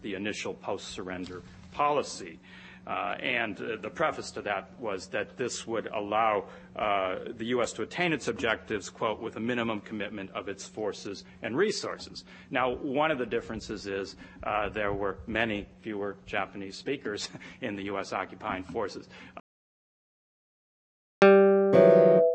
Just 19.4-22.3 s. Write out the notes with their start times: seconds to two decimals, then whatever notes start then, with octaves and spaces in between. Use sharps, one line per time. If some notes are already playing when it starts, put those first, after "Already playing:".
21.22 G3
21.73 D#3 F3 F#3 B4 E5